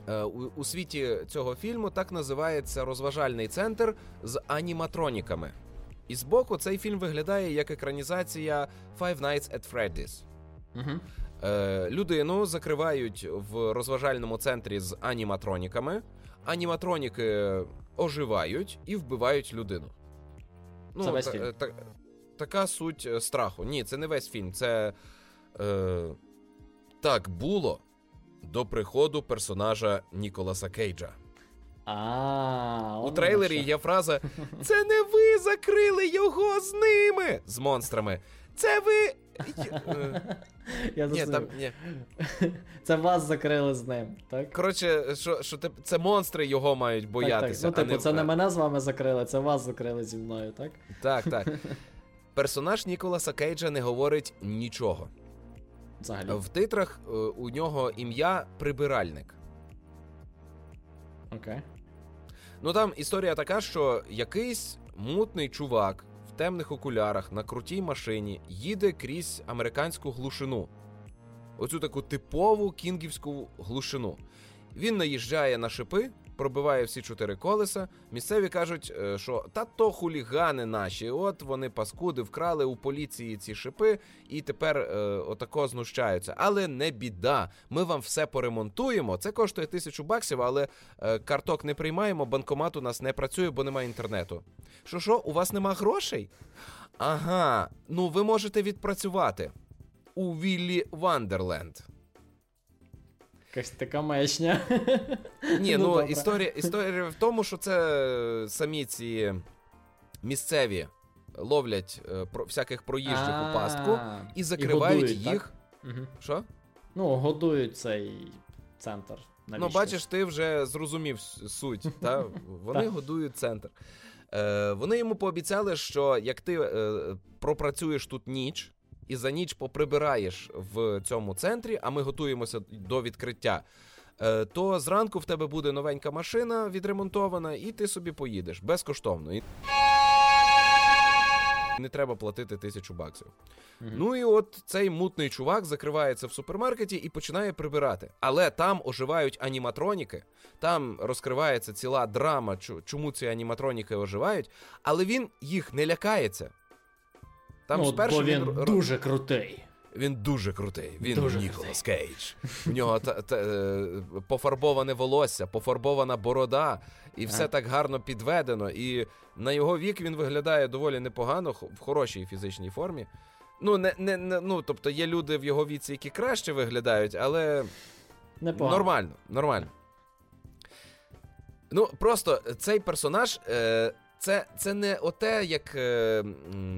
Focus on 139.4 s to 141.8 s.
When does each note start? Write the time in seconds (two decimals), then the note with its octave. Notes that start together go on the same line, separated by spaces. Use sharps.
139.68 C#5 G#5